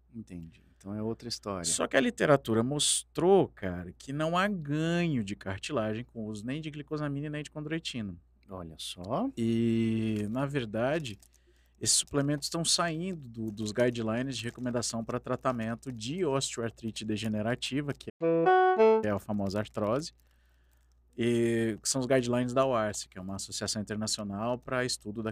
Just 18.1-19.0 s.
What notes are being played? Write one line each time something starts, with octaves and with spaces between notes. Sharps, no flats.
E3
F#4
A3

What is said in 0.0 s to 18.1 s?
Entendi. Então é outra história. Só que a literatura mostrou, cara, que não há ganho de cartilagem com o uso nem de glicosamina nem de condroitina. Olha só. E, na verdade, esses suplementos estão saindo do- dos guidelines de recomendação para tratamento de osteoartrite degenerativa, que